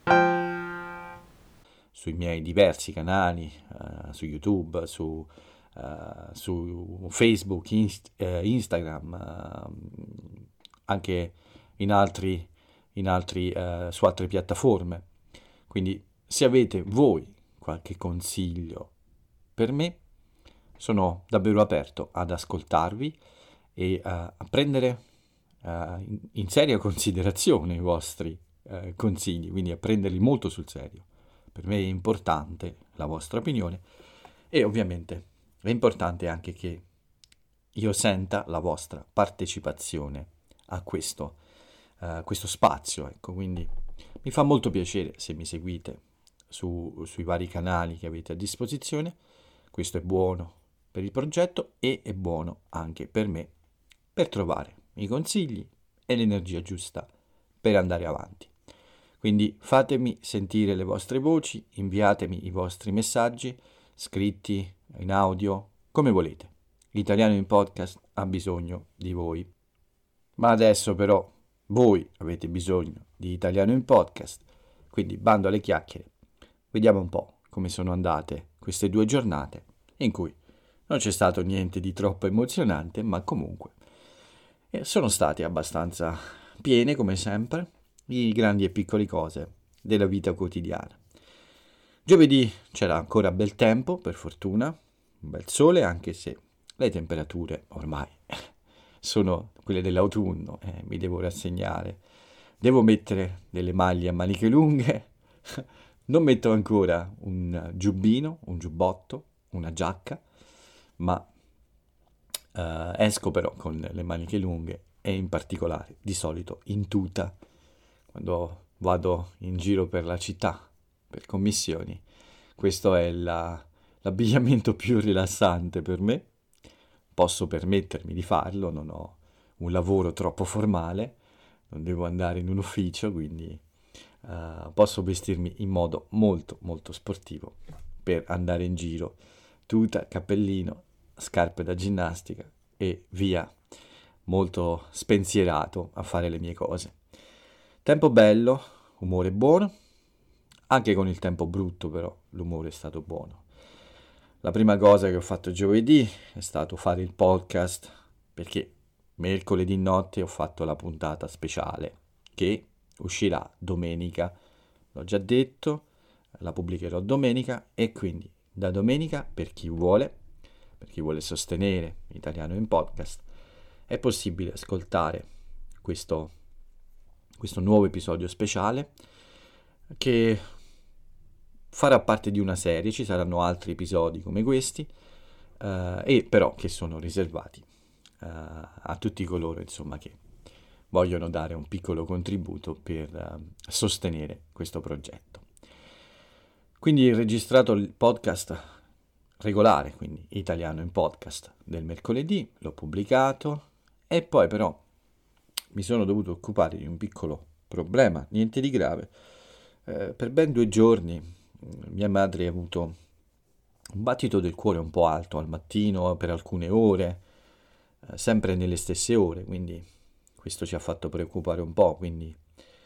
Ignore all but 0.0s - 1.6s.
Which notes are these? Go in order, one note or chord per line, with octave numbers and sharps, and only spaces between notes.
F3 G5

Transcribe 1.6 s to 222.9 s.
sui miei diversi canali, uh, su YouTube, su, uh, su Facebook, inst- uh, Instagram, anche in altri, in altri, su altre piattaforme. Quindi se avete voi qualche consiglio per me, sono davvero aperto ad ascoltarvi e a prendere in, in seria considerazione i vostri eh, consigli, quindi a prenderli molto sul serio. Per me è importante la vostra opinione e ovviamente è importante anche che io senta la vostra partecipazione a questo, uh, questo spazio. Ecco, quindi mi fa molto piacere se mi seguite su, sui vari canali che avete a disposizione. Questo è buono per il progetto e è buono anche per me per trovare i consigli e l'energia giusta per andare avanti. Quindi fatemi sentire le vostre voci, inviatemi i vostri messaggi, scritti, in audio, come volete. L'italiano in podcast ha bisogno di voi. Ma adesso però voi avete bisogno di italiano in podcast, quindi bando alle chiacchiere. Vediamo un po' come sono andate queste due giornate in cui non c'è stato niente di troppo emozionante, ma comunque eh, sono state abbastanza piene come sempre di grandi e piccole cose della vita quotidiana. Giovedì c'era ancora bel tempo, per fortuna, un bel sole, anche se le temperature ormai sono quelle dell'autunno, eh, mi devo rassegnare. Devo mettere delle maglie a maniche lunghe, non metto ancora un giubbino, un giubbotto, una giacca, ma eh, esco però con le maniche lunghe e in particolare di solito in tuta quando vado in giro per la città, per commissioni. Questo è la, l'abbigliamento più rilassante per me. Posso permettermi di farlo, non ho un lavoro troppo formale, non devo andare in un ufficio, quindi uh, posso vestirmi in modo molto molto sportivo per andare in giro. Tuta, cappellino, scarpe da ginnastica e via. molto spensierato a fare le mie cose. Tempo bello, umore buono, anche con il tempo brutto però l'umore è stato buono. La prima cosa che ho fatto giovedì è stato fare il podcast perché mercoledì notte ho fatto la puntata speciale che uscirà domenica, l'ho già detto, la pubblicherò domenica e quindi da domenica per chi vuole, per chi vuole sostenere Italiano in podcast, è possibile ascoltare questo, questo nuovo episodio speciale che farà parte di una serie, ci saranno altri episodi come questi, eh, e però che sono riservati eh, a tutti coloro insomma, che vogliono dare un piccolo contributo per eh, sostenere questo progetto. Quindi ho registrato il podcast regolare, quindi italiano in podcast del mercoledì, l'ho pubblicato e poi però mi sono dovuto occupare di un piccolo problema, niente di grave. Eh, per ben due giorni mia madre ha avuto un battito del cuore un po' alto al mattino per alcune ore, eh, sempre nelle stesse ore, quindi questo ci ha fatto preoccupare un po', quindi